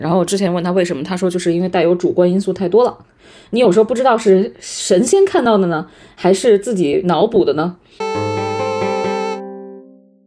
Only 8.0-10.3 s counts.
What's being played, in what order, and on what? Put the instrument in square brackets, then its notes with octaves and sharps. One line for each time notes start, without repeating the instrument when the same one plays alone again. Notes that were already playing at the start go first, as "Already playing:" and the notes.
Already playing: [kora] G3 [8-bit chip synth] A4
[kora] G#2
G3
C4
G3
G3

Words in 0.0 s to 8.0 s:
然后我之前问他为什么，他说就是因为带有主观因素太多了，你有时候不知道是神仙看到的呢，还是自己脑补的呢？